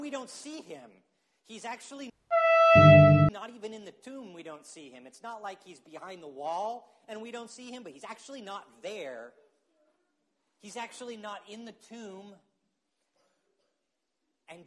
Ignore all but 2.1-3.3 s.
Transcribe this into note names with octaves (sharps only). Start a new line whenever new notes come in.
E5
G2 D3 D#3